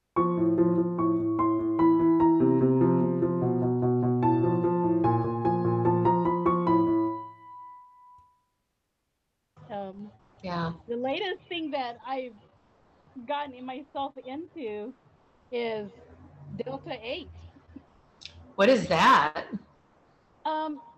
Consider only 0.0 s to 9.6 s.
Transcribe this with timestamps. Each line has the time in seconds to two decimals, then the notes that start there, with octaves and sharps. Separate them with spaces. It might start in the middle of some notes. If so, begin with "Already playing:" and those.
0.16 F3 C#6
0.37 A2
0.58 F3
0.78 F3
0.98 A2 C#6
1.19 A2
1.39 A2 C6
1.59 A2
1.79 E3 B5
1.99 E3
2.20 E3 A#5
2.40 C3
2.61 C3
2.81 F3
3.01 C3
3.22 F3
3.42 B2
3.62 B2
3.82 B2
4.03 B2
4.22 A2 A5
4.43 F3
4.64 F3
4.83 A2
5.04 A#2 G#5
5.24 A#2
5.45 F3 G#5
5.65 A#2
5.85 F3 A5
6.05 F3 A#5
6.25 F3 B5
6.45 F3 C#6
6.66 A2 B5
6.87 A2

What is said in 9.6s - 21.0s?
Um, yeah. The latest thing that I've gotten myself into is Delta 8. What is that? Um,